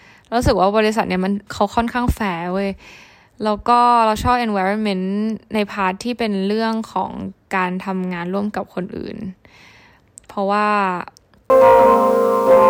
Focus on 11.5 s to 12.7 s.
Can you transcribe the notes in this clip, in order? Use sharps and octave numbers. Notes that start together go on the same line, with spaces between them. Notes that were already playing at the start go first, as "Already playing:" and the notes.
Already playing: A#2 C4
A#3
A#2 G#3 C4
C3 F3 G#3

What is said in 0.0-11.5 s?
รู้สึกว่าบริษัทเนี่ยมันเขาค่อนข้างแฝงเว้ย แล้วก็เราชอบ environment ใน part ที่เป็นเรื่องของ การทำงานร่วมกับคนอื่นเพราะว่า